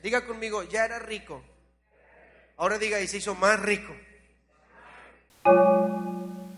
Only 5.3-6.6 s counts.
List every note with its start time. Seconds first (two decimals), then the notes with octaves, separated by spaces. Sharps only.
5.45 F#3 G#3 F4 C#5 G#5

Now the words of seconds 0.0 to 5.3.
Diga conmigo, ya era rico. Ahora diga, y se hizo más rico.